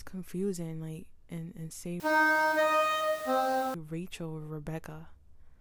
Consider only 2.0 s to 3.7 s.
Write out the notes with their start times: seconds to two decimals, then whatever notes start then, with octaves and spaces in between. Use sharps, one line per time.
2.04 D#4
2.57 D#5
3.27 C4